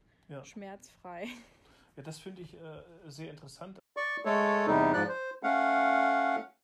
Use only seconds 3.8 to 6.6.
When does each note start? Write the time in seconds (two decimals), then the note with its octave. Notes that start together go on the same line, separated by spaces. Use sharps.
3.97 D5 C#6
4.25 G#3 A3 A4 C#5
4.67 E2 C3 G3 D#4
4.93 G#2 F3 D5 F#6
5.09 C5
5.43 A3 C#4 F5 F#5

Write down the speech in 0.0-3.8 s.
ja. schmerzfrei. Ja, das finde ich äh, sehr interessant.